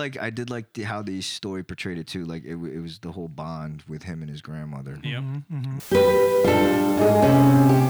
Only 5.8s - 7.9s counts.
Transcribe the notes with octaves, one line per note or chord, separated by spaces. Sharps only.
G4 B4
G3 D4 F4 A4
G#2 G#4
C3 C4 C#4
G4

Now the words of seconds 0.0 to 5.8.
like I did like the, how the story portrayed it too. Like it, it was the whole bond with him and his grandmother, Yep. Mm-hmm.